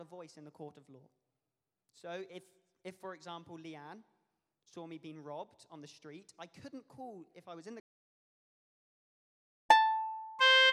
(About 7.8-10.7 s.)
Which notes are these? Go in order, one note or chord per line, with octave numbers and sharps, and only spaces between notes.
A5
C5